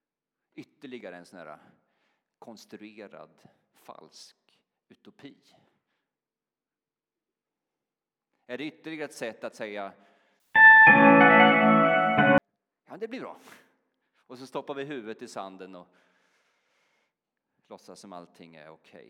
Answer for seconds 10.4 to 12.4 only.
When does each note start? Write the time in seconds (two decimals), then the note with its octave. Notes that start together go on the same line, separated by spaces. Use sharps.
10.56 A5
10.87 E3 A3 C#4 G#5
11.21 F#5
11.30 E5
11.40 F#5
11.52 E5
11.85 F#5
12.18 D3 A3 C#4 F#5